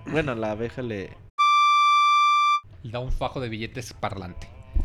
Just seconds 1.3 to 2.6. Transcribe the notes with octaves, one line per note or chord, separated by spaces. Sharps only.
D6